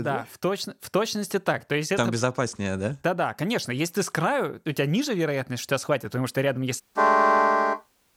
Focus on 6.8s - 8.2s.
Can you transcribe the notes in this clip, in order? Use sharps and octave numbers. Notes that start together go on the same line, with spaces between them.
G#3 A3 D4 G4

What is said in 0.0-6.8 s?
Да, да, в, точ, в точности так. То есть там это... безопаснее, да? Да-да, конечно. Если ты с краю, у тебя ниже вероятность, что тебя схватят, потому что рядом есть